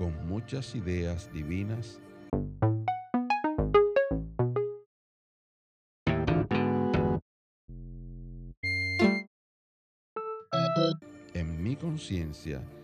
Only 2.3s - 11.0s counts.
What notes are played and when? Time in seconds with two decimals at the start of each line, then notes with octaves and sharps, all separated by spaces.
2.33 G1
2.62 A2
2.88 F#5
3.14 B3
3.30 G#5
3.44 D#4
3.58 G#1
3.74 G#4
3.96 C#5
4.11 A1
4.39 B2
4.56 G#4
6.07 D#2 A2 E4 G4
6.27 D1 G#1 D3 E3 D4 F4
6.51 G#2 D3 G#3 B3 F#4
6.93 G1 E2
7.68 F1
8.63 F#2 C7
8.99 G3 A3 F4
10.16 A4 E6
10.53 C3 E3 C#5 E5 F#5 G#5
10.76 D#3 F#3 E4 B4 C5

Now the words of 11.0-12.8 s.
en mi conciencia